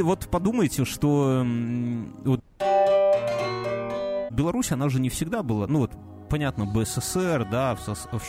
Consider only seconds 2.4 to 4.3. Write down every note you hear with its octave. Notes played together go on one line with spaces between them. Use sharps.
G3 F#4
G3
A#2
F4
A#2 F#4
G3
B3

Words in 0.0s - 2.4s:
вот подумайте, что вот